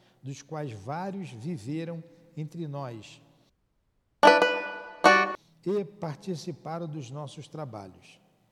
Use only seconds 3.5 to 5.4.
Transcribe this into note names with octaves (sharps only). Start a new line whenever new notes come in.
D4 E4 B4
B4
G3 F#4 D5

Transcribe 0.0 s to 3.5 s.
dos quais vários viveram entre nós